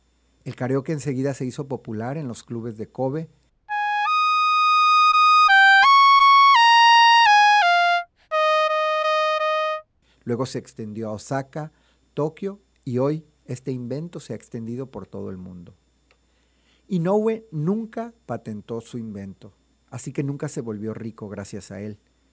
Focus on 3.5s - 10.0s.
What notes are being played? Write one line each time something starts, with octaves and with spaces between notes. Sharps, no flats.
G#5
D#6
D#6
G5
C#6
C#6
A#5
G#5
F5
D#5
D#5
D#5
D#5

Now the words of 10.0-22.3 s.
luego se extendió a Osaka, Tokio y hoy este invento se ha extendido por todo el mundo. Inoue nunca patentó su invento, así que nunca se volvió rico gracias a él.